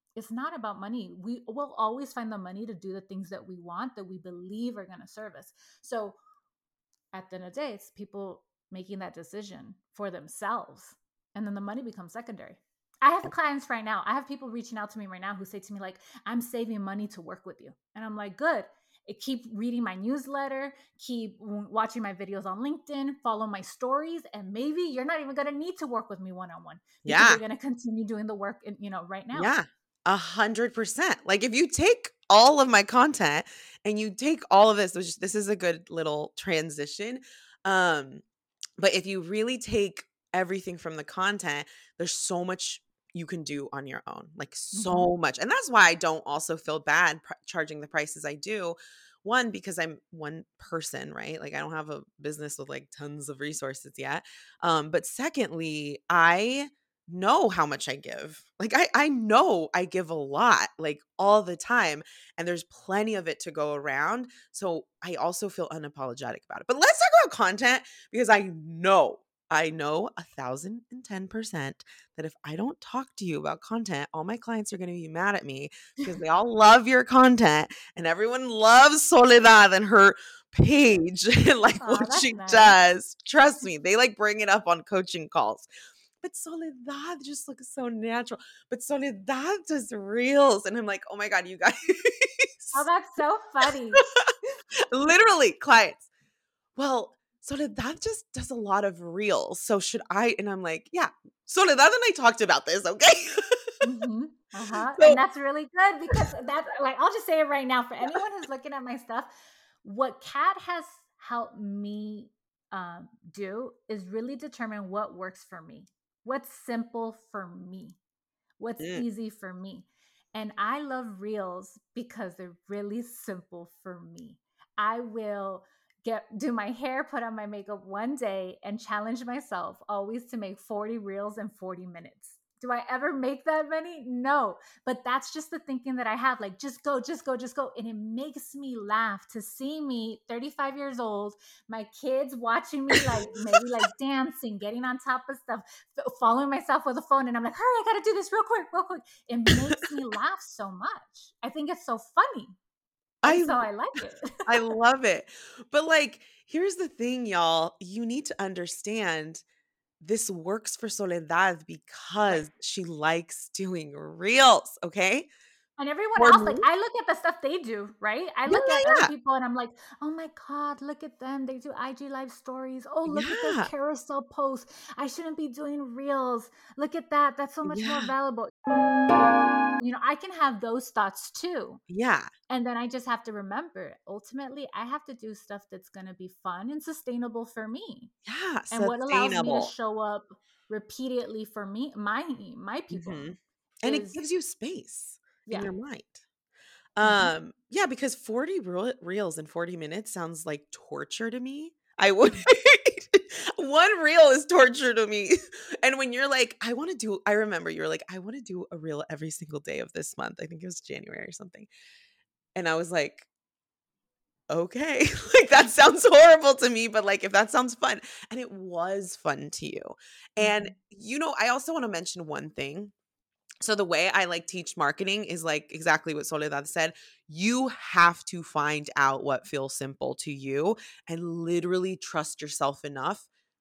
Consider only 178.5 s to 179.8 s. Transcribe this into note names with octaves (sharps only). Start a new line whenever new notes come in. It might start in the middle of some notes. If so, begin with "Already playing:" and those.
C4 D5 G#5
A#3 D4 F4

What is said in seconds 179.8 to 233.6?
You know, I can have those thoughts too. Yeah. And then I just have to remember ultimately, I have to do stuff that's going to be fun and sustainable for me. Yeah. And what allows me to show up repeatedly for me, my my people. Mm-hmm. And is, it gives you space in your mind. Mm-hmm. Um, yeah, because 40 reels in 40 minutes sounds like torture to me. I would one reel is torture to me. And when you're like, I want to do, I remember you were like, I want to do a reel every single day of this month. I think it was January or something. And I was like, okay, like that sounds horrible to me, but like if that sounds fun, and it was fun to you. And mm-hmm. you know, I also want to mention one thing so the way I like teach marketing is like exactly what Soledad said. You have to find out what feels simple to you and literally trust yourself enough